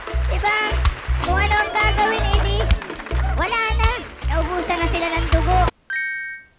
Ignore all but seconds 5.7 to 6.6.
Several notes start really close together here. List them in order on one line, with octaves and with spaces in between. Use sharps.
G6 A#6 C#7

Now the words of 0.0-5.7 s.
Di ba? Kung ano ang gagawin, edi, wala na. Naubusan na sila ng dugo.